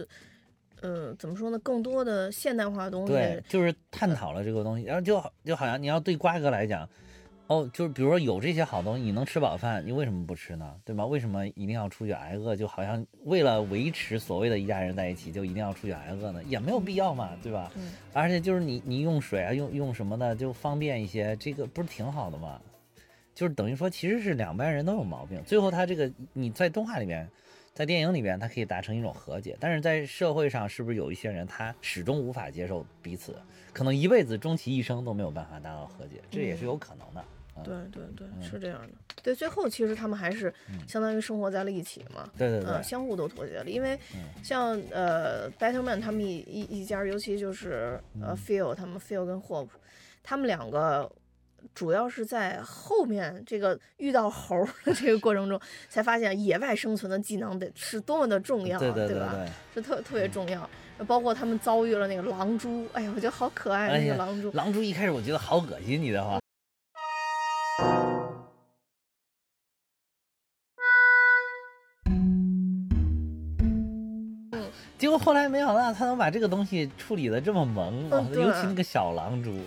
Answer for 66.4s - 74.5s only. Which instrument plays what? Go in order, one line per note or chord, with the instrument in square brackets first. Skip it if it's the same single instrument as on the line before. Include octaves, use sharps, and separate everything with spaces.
[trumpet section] D#5 A#5
[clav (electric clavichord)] B2 D#3 F3
[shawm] B4
[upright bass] F#3
D#2
A3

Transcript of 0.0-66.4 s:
嗯，怎么说呢？更多的现代化的东西，对，就是探讨了这个东西。然后就好，就好像你要对瓜哥来讲，哦，就是比如说有这些好东西，你能吃饱饭，你为什么不吃呢？对吧？为什么一定要出去挨饿？就好像为了维持所谓的一家人在一起，就一定要出去挨饿呢？也没有必要嘛，对吧？嗯。而且就是你你用水啊，用用什么的就方便一些，这个不是挺好的吗？就是等于说，其实是两边人都有毛病。最后他这个你在动画里面。在电影里边，他可以达成一种和解，但是在社会上，是不是有一些人他始终无法接受彼此，可能一辈子、终其一生都没有办法达到和解，这也是有可能的。对对对，是这样的。对，最后其实他们还是相当于生活在了一起嘛。对对对，相互都妥协了。因为 像呃 Battleman 他们一一一家，尤其就是呃，Phil 他们，Phil 跟 Hope，他们两个主要是在后面这个遇到猴的这个过程中， 才发现野外生存的技能得是多么的重要，对对对吧？对是特特别重要。包括他们遭遇了那个狼蛛，哎呀，我觉得好可爱那个狼蛛。狼蛛一开始我觉得好恶心，你知道吗？